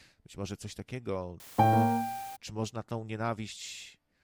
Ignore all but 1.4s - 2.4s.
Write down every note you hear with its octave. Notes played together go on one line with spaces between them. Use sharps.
A2 G5
A#3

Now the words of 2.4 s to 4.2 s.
Czy można tą nienawiść